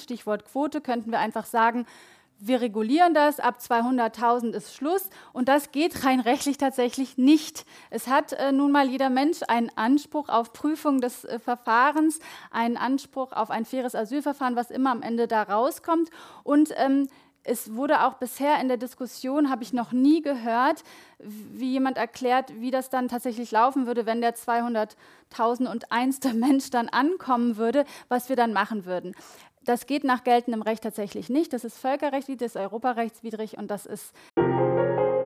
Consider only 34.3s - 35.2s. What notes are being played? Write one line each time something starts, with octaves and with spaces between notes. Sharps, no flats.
C3 F3 G4 A#4
G#4 C5
A#4 C#5
G#4 C5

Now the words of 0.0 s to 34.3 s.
Stichwort Quote, könnten wir einfach sagen, wir regulieren das, ab 200.000 ist Schluss und das geht rein rechtlich tatsächlich nicht. Es hat äh, nun mal jeder Mensch einen Anspruch auf Prüfung des äh, Verfahrens, einen Anspruch auf ein faires Asylverfahren, was immer am Ende da rauskommt und ähm, es wurde auch bisher in der Diskussion, habe ich noch nie gehört, wie jemand erklärt, wie das dann tatsächlich laufen würde, wenn der 200.000 und einste Mensch dann ankommen würde, was wir dann machen würden. Das geht nach geltendem Recht tatsächlich nicht. Das ist völkerrechtlich, das ist europarechtswidrig und das ist,